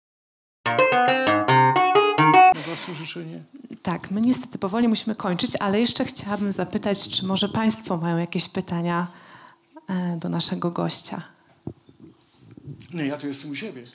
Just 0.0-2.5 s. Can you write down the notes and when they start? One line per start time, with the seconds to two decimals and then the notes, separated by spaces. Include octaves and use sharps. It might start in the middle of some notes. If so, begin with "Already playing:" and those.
0.66 A#2
0.78 C5
0.92 B3
1.08 C4
1.27 G#2
1.48 C3
1.76 F#4
1.95 G#4
2.18 D#3
2.34 F#4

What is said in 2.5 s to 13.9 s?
Na własne życzenie. Tak, my niestety powoli musimy kończyć, ale jeszcze chciałabym zapytać, czy może Państwo mają jakieś pytania do naszego gościa? Nie, ja tu jestem u siebie.